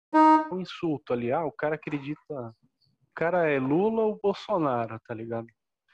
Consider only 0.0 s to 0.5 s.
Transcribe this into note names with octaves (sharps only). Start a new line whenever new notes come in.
D#4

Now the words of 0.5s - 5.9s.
um insulto ali. Ah, o cara acredita. O cara é Lula ou Bolsonaro, tá ligado?